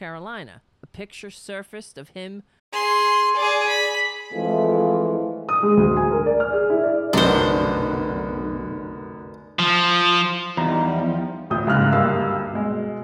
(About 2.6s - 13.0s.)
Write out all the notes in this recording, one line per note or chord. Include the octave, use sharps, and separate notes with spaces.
G#4 C6
G#4 D5
B5
F2 E3 G#3 A3 E4 F4
D#6
G#3
D2
G#5
A#4
D5
F6
G#4
E4
D5
F1 B1 F#2 D3 D#3 B3 D4 C5
F3
E2 F3 G3 D#4 A#5
A1 D2 F3 D#6 G6
F#1 G#2 C#3 F6 F#6
D2 G2 A#3 F5 E6
B2 G#3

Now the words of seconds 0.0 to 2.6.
Carolina. A picture surfaced of him